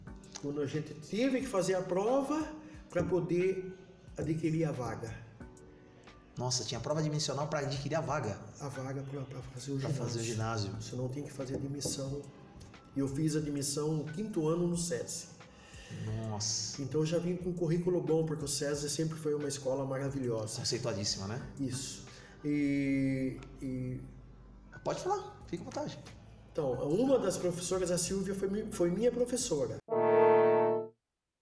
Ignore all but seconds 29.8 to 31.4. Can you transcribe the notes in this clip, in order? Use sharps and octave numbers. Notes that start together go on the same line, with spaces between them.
A#2 D#3 A3 A4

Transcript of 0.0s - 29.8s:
Quando a gente teve que fazer a prova para poder adquirir a vaga. Nossa, tinha prova dimensional para adquirir a vaga. A vaga para fazer o pra ginásio. fazer o ginásio. Você não tem que fazer admissão. E eu fiz admissão no quinto ano no SESI. Nossa. Então eu já vim com um currículo bom, porque o SESI sempre foi uma escola maravilhosa. Conceituadíssima, né? Isso. E, e... Pode falar, fica à vontade. Então, uma das professoras, a Silvia, foi, foi minha professora.